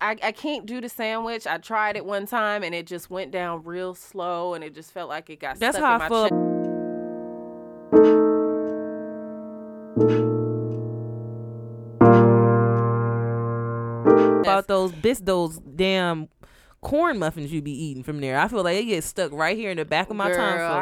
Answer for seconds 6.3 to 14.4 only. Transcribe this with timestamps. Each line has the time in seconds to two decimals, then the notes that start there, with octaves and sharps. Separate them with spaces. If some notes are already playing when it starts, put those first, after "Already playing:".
Already playing: F3 A#3 D#4
7.92 A3 D#4 A4
9.96 A#2 A3 D#4 A4
12.01 A#2 G3 A#3 F4
14.05 A3 D#4 G4 A#4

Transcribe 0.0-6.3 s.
I, I can't do the sandwich. I tried it one time and it just went down real slow and it just felt like it got That's stuck how I feel chest.